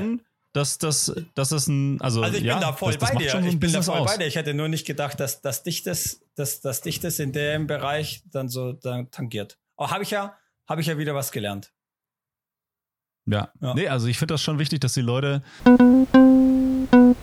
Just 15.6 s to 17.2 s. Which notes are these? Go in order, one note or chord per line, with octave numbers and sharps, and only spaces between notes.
B3
B3
C4
C4
B3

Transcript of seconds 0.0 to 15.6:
schon, dass das, dass das ein, also, also ich ja, bin da voll das, das bei dir. ich bin da voll aus. bei dir. Ich hätte nur nicht gedacht, dass, dass dich das, dass, dass dich das in dem Bereich dann so dann tangiert. Aber habe ich ja, habe ich ja wieder was gelernt. Ja. ja. Nee, also ich finde das schon wichtig, dass die Leute,